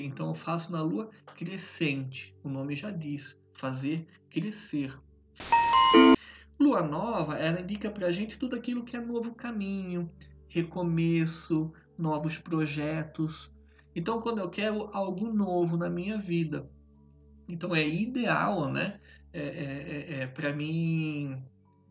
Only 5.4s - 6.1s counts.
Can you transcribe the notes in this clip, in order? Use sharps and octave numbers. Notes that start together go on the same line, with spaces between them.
A#5
C6
C4 E4 A4